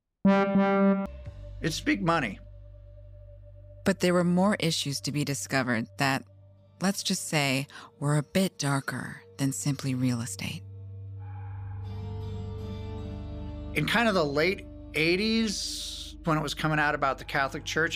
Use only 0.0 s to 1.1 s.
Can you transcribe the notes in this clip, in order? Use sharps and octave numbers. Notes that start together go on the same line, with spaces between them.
G3
G3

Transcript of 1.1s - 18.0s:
It's big money. But there were more issues to be discovered that let's just say, were a bit darker than simply real estate. In kind of the late 80s, when it was coming out about the Catholic Church,